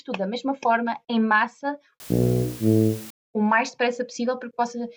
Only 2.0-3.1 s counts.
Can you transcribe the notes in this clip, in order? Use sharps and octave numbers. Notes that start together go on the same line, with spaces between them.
B1
A2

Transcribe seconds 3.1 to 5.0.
o mais depressa possível para que possa